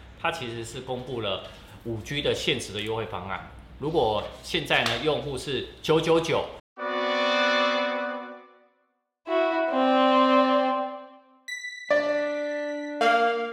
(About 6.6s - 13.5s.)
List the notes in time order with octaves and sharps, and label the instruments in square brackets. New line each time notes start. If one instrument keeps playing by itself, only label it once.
[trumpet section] B3 C4 F#4 D5 D6
[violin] E4 F#4
C4 D5
[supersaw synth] B6
[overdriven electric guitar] D4 [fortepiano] D5
[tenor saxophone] A#3 [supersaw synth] F5